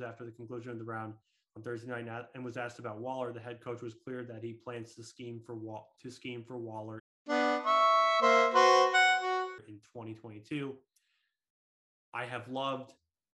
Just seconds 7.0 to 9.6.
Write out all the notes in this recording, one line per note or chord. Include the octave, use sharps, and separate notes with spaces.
B3 D4
E5 C#6
A#3 C5 E5
F#4 B4 C5
F#5
F#4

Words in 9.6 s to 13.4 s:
in 2022. I have loved